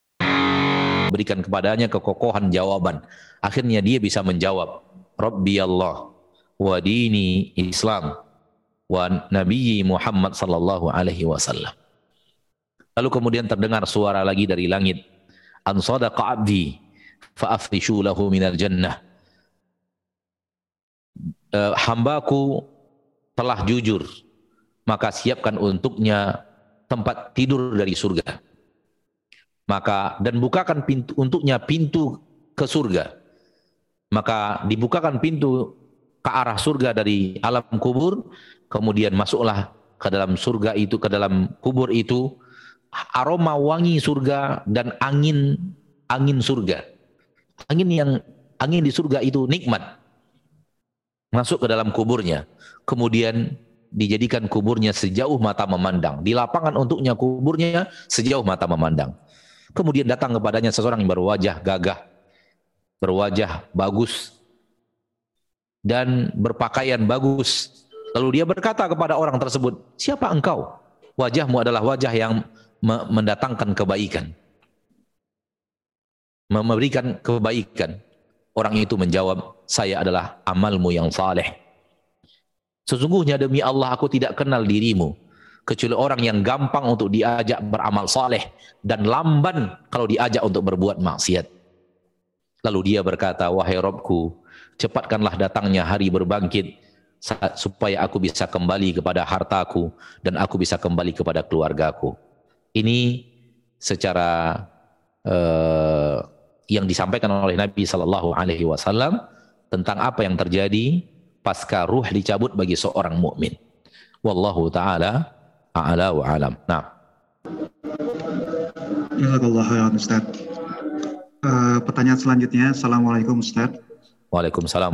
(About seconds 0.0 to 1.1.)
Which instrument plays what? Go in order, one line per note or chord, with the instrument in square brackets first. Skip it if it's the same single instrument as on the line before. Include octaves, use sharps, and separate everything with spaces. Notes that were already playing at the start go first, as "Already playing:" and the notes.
[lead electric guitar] F#2 C#3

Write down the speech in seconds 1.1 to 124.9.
berikan kepadanya kekokohan jawaban. Akhirnya dia bisa menjawab. Rabbi Allah wa dini Islam wa Nabi Muhammad sallallahu alaihi wasallam. Lalu kemudian terdengar suara lagi dari langit an sadaqa abdi fa afrishu lahu minal jannah uh, hambaku telah jujur maka siapkan untuknya tempat tidur dari surga maka dan bukakan pintu untuknya pintu ke surga maka dibukakan pintu ke arah surga dari alam kubur kemudian masuklah ke dalam surga itu ke dalam kubur itu aroma wangi surga dan angin angin surga. Angin yang angin di surga itu nikmat. Masuk ke dalam kuburnya. Kemudian dijadikan kuburnya sejauh mata memandang. Di lapangan untuknya kuburnya sejauh mata memandang. Kemudian datang kepadanya seseorang yang berwajah gagah, berwajah bagus, dan berpakaian bagus. Lalu dia berkata kepada orang tersebut, siapa engkau? Wajahmu adalah wajah yang mendatangkan kebaikan. Memberikan kebaikan. Orang itu menjawab, saya adalah amalmu yang saleh. Sesungguhnya demi Allah aku tidak kenal dirimu kecuali orang yang gampang untuk diajak beramal saleh dan lamban kalau diajak untuk berbuat maksiat. Lalu dia berkata, "Wahai Robku, cepatkanlah datangnya hari berbangkit supaya aku bisa kembali kepada hartaku dan aku bisa kembali kepada keluargaku." Ini secara uh, yang disampaikan oleh Nabi Shallallahu Alaihi Wasallam tentang apa yang terjadi pasca ruh dicabut bagi seorang mukmin. Wallahu taala a'la wa alam. Nah. Jazakallah khairan Ustaz. Uh, pertanyaan selanjutnya, Assalamualaikum Ustaz. Waalaikumsalam